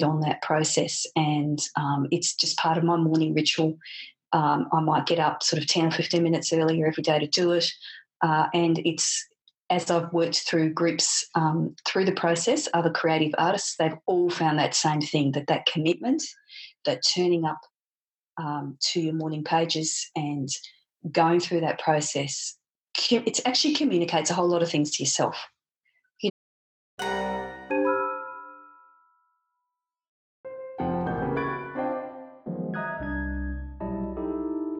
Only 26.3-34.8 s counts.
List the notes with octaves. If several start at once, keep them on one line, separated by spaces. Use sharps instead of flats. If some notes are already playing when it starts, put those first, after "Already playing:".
C2 G3 F#5 A#5
D4 G4 C5 A5 G#6 D#7
B5 E6 F6
C5
F1 F2 F3 F#5 G5
A1 B2 G4 A#4 G6
C#3 A#3 F#4 G4 B4
B5 C#6 F#6 G#6 A6 D7
C4 D4 F4 C5 D#5 G5
D#3 F3 F#3 G#3 B3
D#5 E5 A#5 D#6 F#6 G#6
C2 D4 G#6
B1 F#3 G3 E4 D#5 A5
D#4 E4 G4 A4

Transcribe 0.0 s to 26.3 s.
on that process, and um, it's just part of my morning ritual. Um, I might get up sort of 10 or 15 minutes earlier every day to do it. Uh, and it's as I've worked through groups um, through the process, other creative artists, they've all found that same thing that that commitment, that turning up um, to your morning pages and going through that process, it actually communicates a whole lot of things to yourself you